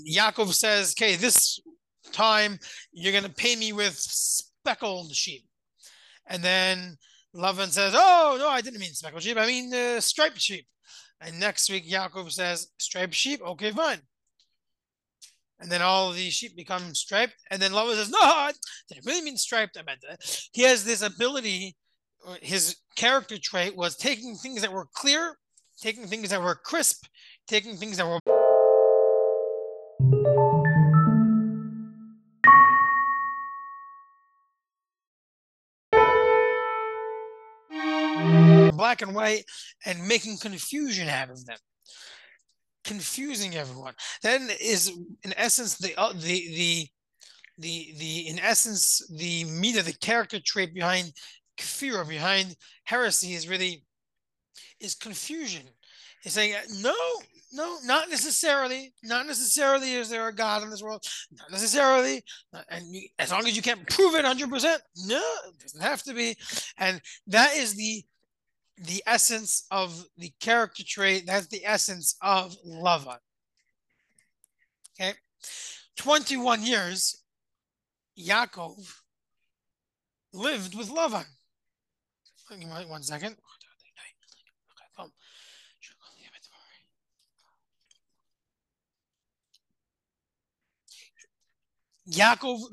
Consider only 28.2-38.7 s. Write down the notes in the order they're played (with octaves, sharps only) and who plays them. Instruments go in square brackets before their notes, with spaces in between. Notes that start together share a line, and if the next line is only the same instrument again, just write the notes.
[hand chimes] A4 A#4 C5 D#5 E5 G5
[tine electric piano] C3
G#4
D5
A5
D#3
A6
D#3
E6
A3
[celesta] C#6 A#6
[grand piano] A4 B4
[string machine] D#4 G5 A#5 C#6
E3 G4 D#5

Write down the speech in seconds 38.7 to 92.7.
black and white, and making confusion out of them. Confusing everyone. Then is in essence the uh, the the the the in essence the meat of the character trait behind kfir, behind heresy is really is confusion. He's saying no, no, not necessarily. Not necessarily is there a God in this world. Not necessarily. And you, as long as you can't prove it 100%, no, it doesn't have to be. And that is the the essence of the character trait. That's the essence of Lavan. Okay. 21 years, Yaakov lived with Lavan. One second. Yaakov